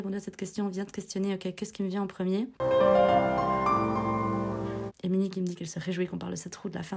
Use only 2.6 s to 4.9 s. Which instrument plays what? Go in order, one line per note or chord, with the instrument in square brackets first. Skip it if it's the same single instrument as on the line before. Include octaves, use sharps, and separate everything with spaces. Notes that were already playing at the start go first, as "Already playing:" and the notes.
Already playing: [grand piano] C2 C3 C5
C5
G3 D5
F5
C2 F5
G3 C6
A2 D6
A2 C6
G3
G3